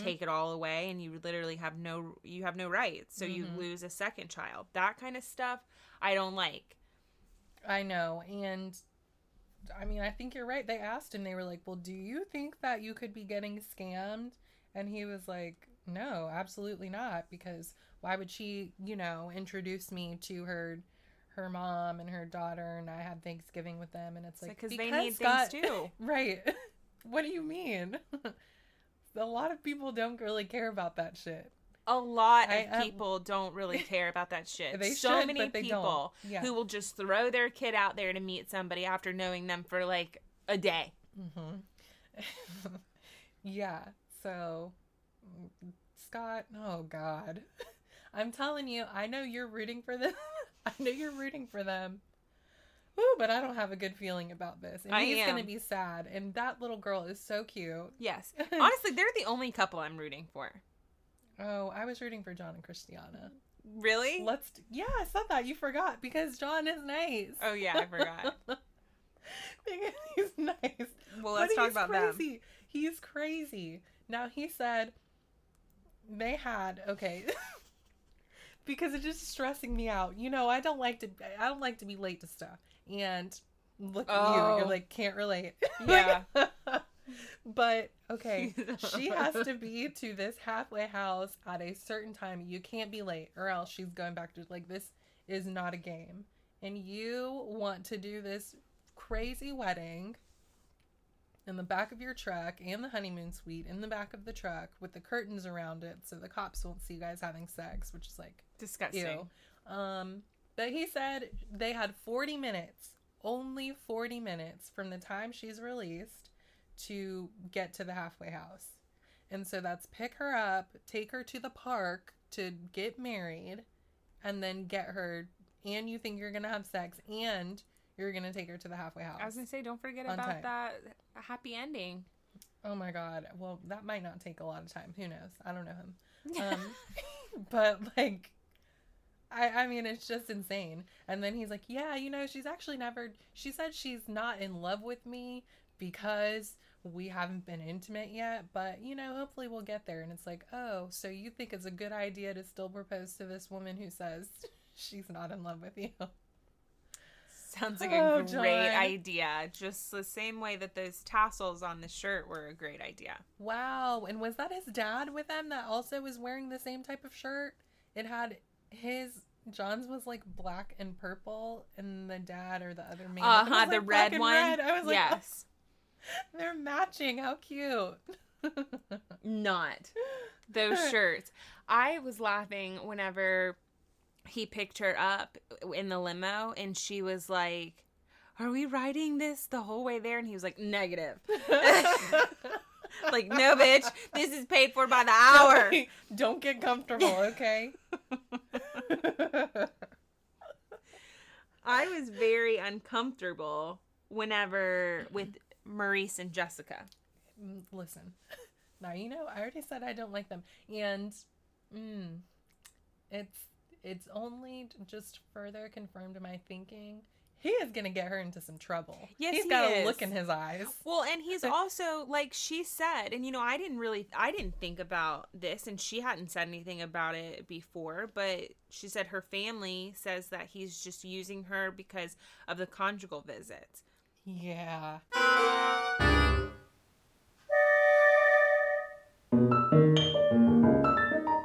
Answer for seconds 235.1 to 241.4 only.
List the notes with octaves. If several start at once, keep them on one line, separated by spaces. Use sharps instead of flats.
A#2 C4 B4
A#4 F#5 D6
C#2 G2 C3 G3 D4 G#4
D5 D#5 F#5
B2
E6
D#3
G7
D5
A#2
D#2
C#2
E6
A6
D#4
A#5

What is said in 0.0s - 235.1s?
take it all away and you literally have no you have no rights so you mm-hmm. lose a second child that kind of stuff i don't like I know. And I mean, I think you're right. They asked him, they were like, Well, do you think that you could be getting scammed? And he was like, No, absolutely not. Because why would she, you know, introduce me to her her mom and her daughter and I had Thanksgiving with them and it's like because they need things too Right. what do you mean? a lot of people don't really care about that shit. a lot of I, um, people don't really care about that shit. They so should, many people. Yeah. who will just throw their kid out there to meet somebody after knowing them for like a day. Yeah. So, Scott, oh God. I'm telling you, I know you're rooting for them. I know you're rooting for them. Woo, but I don't have a good feeling about this. And I he's am. going to be sad. And that little girl is so cute. Yes. Honestly, they're the only couple I'm rooting for. Oh, I was rooting for John and Christiana. Really? Let's. Yeah, I said that. You forgot because John is nice. Oh yeah, I forgot. because he's nice. Well, let's But talk about them. He's crazy. Now he said they had okay because it's just stressing me out. You know, I don't like to. I don't like to be late to stuff. And look at you, Oh. you're like can't relate. Yeah. but okay, she has to be to this halfway house at a certain time. You can't be late, or else she's going back to like this is not a game. And you want to do this crazy wedding in the back of your truck and the honeymoon suite in the back of the truck with the curtains around it so the cops won't see you guys having sex, which is like Disgusting. Ew. Um, but he said they had 40 minutes, only 40 minutes from the time she's released to get to the halfway house. And so that's pick her up, take her to the park to get married, and then get her. And you think you're going to have sex, and you're going to take her to the halfway house. I was gonna say, don't forget about time. that happy ending. Oh my god. Well, that might not take a lot of time. Who knows? I don't know him. Um, but like I I mean it's just insane. And then he's like, "Yeah, you know, she's actually never she said she's not in love with me because we haven't been intimate yet, but you know, hopefully we'll get there." And it's like, "Oh, so you think it's a good idea to still propose to this woman who says she's not in love with you?" Sounds like Oh, a great John. idea. Just the same way that those tassels on the shirt were a great idea. Wow. And was that his dad with them that also was wearing the same type of shirt? It had his John's was like black and purple, and the dad or the other man. Uh huh. like, The red one. red. I was like, yes. oh, they're matching. How cute. Not those shirts. I was laughing whenever he picked her up in the limo and she was like, Are we riding this the whole way there? And he was like, Negative. like, no, bitch. This is paid for by the hour. Don't get comfortable, okay? I was very uncomfortable whenever with Maurice and Jessica. Mm, Listen, now you know I already said I don't like them, and mm, it's it's only just further confirmed my thinking. He is gonna get her into some trouble. Yes, he's he got is. a look in his eyes. Well, and he's also like she said, and you know, I didn't really, I didn't think about this, and she hadn't said anything about it before, but she said her family says that he's just using her because of the conjugal visits. Yeah,